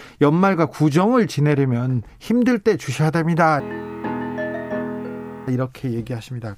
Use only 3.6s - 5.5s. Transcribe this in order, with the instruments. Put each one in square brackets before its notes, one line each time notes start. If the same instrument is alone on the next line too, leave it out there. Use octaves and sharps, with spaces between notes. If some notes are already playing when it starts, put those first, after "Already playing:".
Already playing: [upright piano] E2 B2 G#3
[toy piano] E4
[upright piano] E2 B2 G#3 [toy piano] D#4
[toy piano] E4
D#5
E5
[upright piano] E2 B2 G#3 [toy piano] D#5
[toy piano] B4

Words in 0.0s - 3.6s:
연말과 구정을 지내려면 힘들 때 주셔야 됩니다.